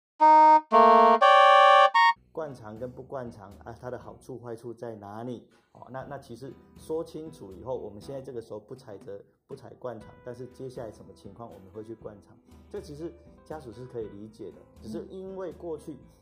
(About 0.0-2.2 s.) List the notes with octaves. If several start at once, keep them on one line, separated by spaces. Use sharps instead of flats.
D#4
A3 A#3
C#5 D5 G5
A#5 C#6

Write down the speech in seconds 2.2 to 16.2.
灌肠跟不灌肠啊，它的好处坏处在哪里？哦，那那其实说清楚以后，我们现在这个时候不采着不采灌肠，但是接下来什么情况我们会去灌肠？这其实家属是可以理解的，只是因为过去